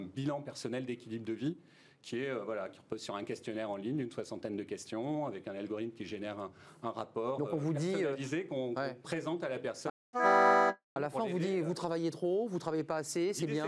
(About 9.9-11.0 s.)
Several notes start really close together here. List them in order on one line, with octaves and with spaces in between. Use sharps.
B3 E4 G3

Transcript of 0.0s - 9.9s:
bilan personnel d'équilibre de vie qui, est, euh, voilà, qui repose sur un questionnaire en ligne, une soixantaine de questions, avec un algorithme qui génère un, rapport Donc on vous dit, euh, qu'on présente à la personne.